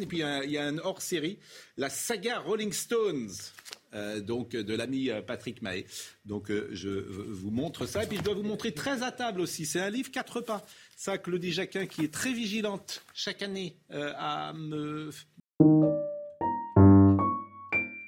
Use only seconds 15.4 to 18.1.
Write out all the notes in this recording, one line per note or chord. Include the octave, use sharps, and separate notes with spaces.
D#3
D5
A#5
G2
C#6
D7